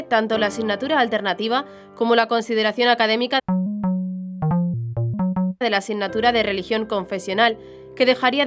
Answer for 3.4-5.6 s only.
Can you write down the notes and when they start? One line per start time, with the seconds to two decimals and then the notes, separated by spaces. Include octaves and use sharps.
3.48 F#3
3.66 G#3
3.84 F#3
4.42 D#3
4.51 F3
4.74 A#2
4.97 A#2
5.14 G#3
5.19 F#3
5.36 F#3